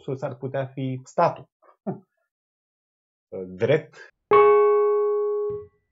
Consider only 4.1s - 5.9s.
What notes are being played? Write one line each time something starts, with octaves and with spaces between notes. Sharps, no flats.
G#4 C#6